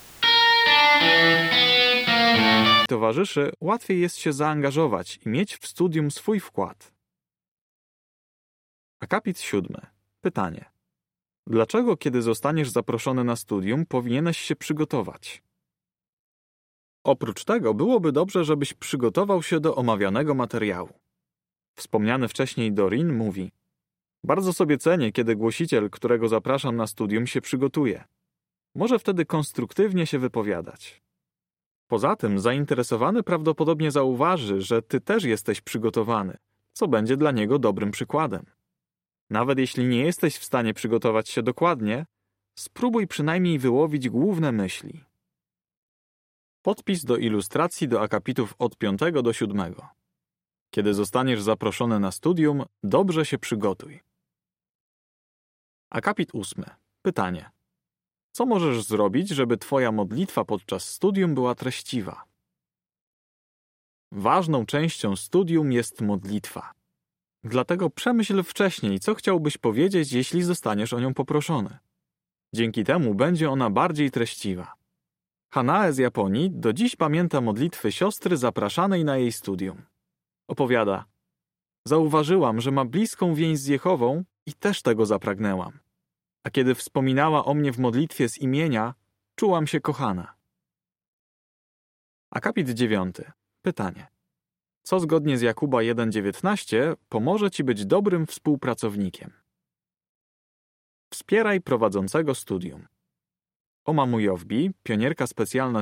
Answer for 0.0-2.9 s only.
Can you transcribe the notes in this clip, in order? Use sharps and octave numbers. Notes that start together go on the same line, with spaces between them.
A#4
D4
E3
B3
A#3
A2
D5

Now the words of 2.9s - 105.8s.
towarzyszy, łatwiej jest się zaangażować i mieć w studium swój wkład. Akapit siódmy. Pytanie. Dlaczego, kiedy zostaniesz zaproszony na studium, powinieneś się przygotować? Oprócz tego byłoby dobrze, żebyś przygotował się do omawianego materiału. Wspomniany wcześniej Dorin mówi: Bardzo sobie cenię, kiedy głosiciel, którego zapraszam na studium, się przygotuje. Może wtedy konstruktywnie się wypowiadać. Poza tym zainteresowany prawdopodobnie zauważy, że ty też jesteś przygotowany, co będzie dla niego dobrym przykładem. Nawet jeśli nie jesteś w stanie przygotować się dokładnie, spróbuj przynajmniej wyłowić główne myśli. Podpis do ilustracji do akapitów od 5 do 7. Kiedy zostaniesz zaproszony na studium, dobrze się przygotuj. Akapit 8. Pytanie. Co możesz zrobić, żeby Twoja modlitwa podczas studium była treściwa? Ważną częścią studium jest modlitwa. Dlatego przemyśl wcześniej, co chciałbyś powiedzieć, jeśli zostaniesz o nią poproszony. Dzięki temu będzie ona bardziej treściwa. Hanae z Japonii do dziś pamięta modlitwy siostry zapraszanej na jej studium. Opowiada: Zauważyłam, że ma bliską więź z Jehową i też tego zapragnęłam. A kiedy wspominała o mnie w modlitwie z imienia, czułam się kochana. Akapit 9. Pytanie. Co zgodnie z Jakuba 1:19 pomoże ci być dobrym współpracownikiem? Wspieraj prowadzącego studium. Oma Mujowbi, pionierka specjalna